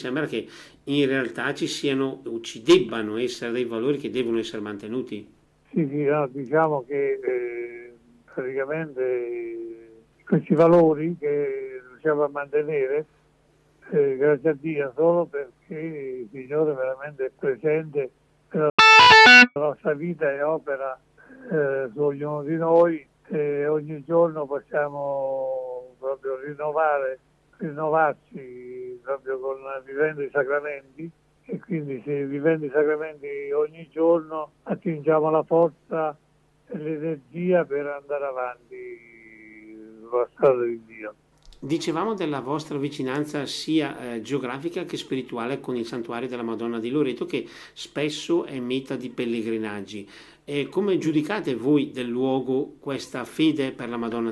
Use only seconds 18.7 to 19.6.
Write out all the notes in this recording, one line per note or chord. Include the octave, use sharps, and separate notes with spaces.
A4
B4
A4
B3